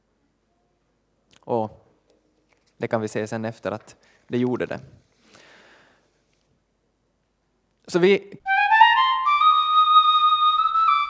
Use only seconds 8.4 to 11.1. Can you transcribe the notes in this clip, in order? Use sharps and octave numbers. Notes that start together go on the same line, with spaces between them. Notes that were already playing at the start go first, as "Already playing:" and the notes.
G5
G#5
A5
A#5
C6
D6
D#6
E6
E6
D6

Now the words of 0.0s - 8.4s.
Och det kan vi se sen efter att det gjorde det. Så vi